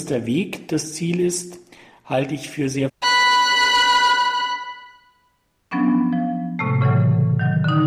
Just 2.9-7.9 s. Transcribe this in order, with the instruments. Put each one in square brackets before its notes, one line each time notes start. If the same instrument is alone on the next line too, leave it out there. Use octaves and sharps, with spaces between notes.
[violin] B5 F#6
[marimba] F3 F#3 B3 C#4 D4
F3
A2 C3 G#3 A3
A2 C#3 E3 F#3
D#3 F#3
D3 D#4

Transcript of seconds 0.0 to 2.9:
der Weg das Ziel ist, halte ich für sehr